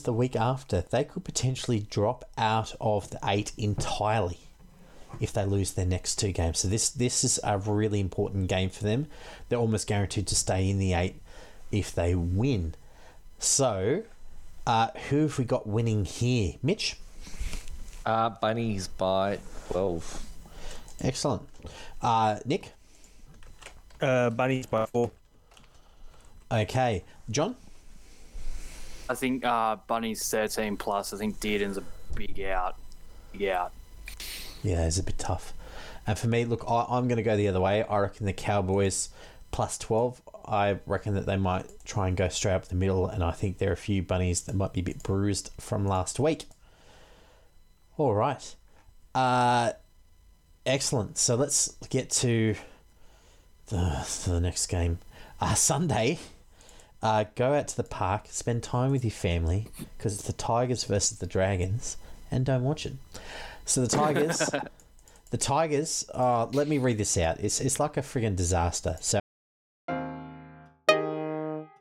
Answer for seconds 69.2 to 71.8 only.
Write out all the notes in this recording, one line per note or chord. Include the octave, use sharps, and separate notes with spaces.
D#2 C4 F5
D#3 G4 G#4 D#5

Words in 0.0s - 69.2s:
the week after. They could potentially drop out of the eight entirely if they lose their next two games. So this this is a really important game for them. They're almost guaranteed to stay in the eight if they win. So, uh, who have we got winning here? Mitch? Uh, bunnies by 12. Excellent. Uh, Nick? Uh, bunnies by four. Okay. John? I think uh, Bunny's 13 plus. I think Dearden's a big out. Big out. Yeah, it's a bit tough. And for me, look, I, I'm going to go the other way. I reckon the Cowboys plus 12. I reckon that they might try and go straight up the middle, and I think there are a few bunnies that might be a bit bruised from last week. All right. Uh, excellent. So let's get to the, to the next game. Uh, Sunday, uh, go out to the park, spend time with your family, because it's the Tigers versus the Dragons, and don't watch it. So the Tigers, the Tigers. Uh, let me read this out. It's it's like a friggin' disaster. So